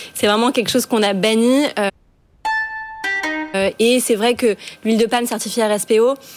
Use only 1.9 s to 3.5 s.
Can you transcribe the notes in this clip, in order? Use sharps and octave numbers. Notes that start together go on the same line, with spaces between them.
A5
G4
D#4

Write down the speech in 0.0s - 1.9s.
C'est vraiment quelque chose qu'on a banni